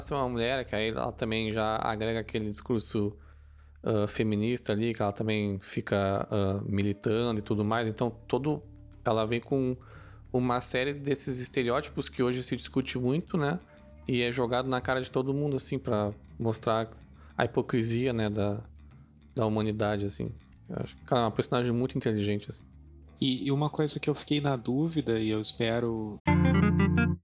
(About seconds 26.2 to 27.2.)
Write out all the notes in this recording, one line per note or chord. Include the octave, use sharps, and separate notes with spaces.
F2 D3 F3 D4
C4
G3
G#3
G3
A#3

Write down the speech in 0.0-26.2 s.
ser uma mulher, que aí ela também já agrega aquele discurso ah, feminista ali, que ela também fica ah, militando e tudo mais. Então, todo. Ela vem com uma série desses estereótipos que hoje se discute muito, né? E é jogado na cara de todo mundo, assim, pra mostrar a hipocrisia, né, da, da humanidade, assim. Eu acho que é uma personagem muito inteligente, assim. E uma coisa que eu fiquei na dúvida e eu espero